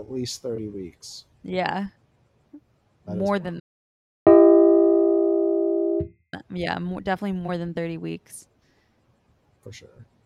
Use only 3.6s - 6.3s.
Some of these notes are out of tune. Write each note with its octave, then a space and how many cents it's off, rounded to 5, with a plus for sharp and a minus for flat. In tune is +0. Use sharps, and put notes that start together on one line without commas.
E4 +40 G4 +20 D#5 +0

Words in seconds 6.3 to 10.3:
that. Yeah, more, definitely more than 30 weeks. for sure,